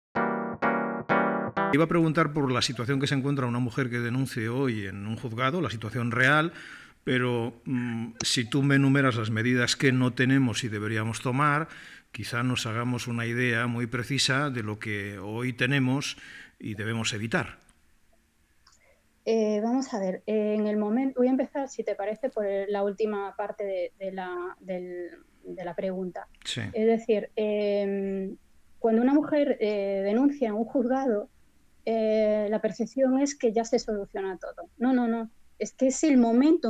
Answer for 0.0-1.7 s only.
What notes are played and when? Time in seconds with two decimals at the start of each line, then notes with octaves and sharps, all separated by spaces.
0.15 E3 G3 A#3 C#4 F#4
0.62 E3 G3 A#3 C#4 F#4
1.09 E3 G3 A#3 C#4 F#4
1.57 E3 G3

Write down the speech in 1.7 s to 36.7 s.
iba a preguntar por la situación que se encuentra una mujer que denuncie hoy en un juzgado, la situación real, pero mm, si tú me enumeras las medidas que no tenemos y deberíamos tomar, quizá nos hagamos una idea muy precisa de lo que hoy tenemos y debemos evitar. Eh, vamos a ver, en el momento, voy a empezar, si te parece, por la última parte de, la, pregunta. Es decir, em, cuando una mujer eh, denuncia en un juzgado, eh, la percepción es que ya se soluciona todo. No, no, no es que es el momento